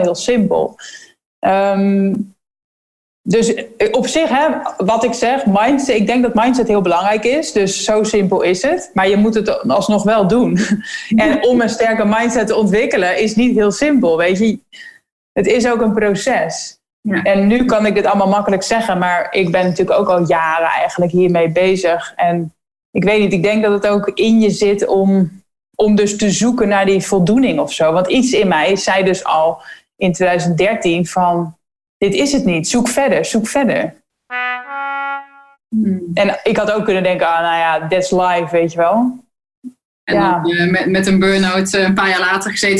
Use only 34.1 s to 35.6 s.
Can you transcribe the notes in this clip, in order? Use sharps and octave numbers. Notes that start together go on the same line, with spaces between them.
B3
C#4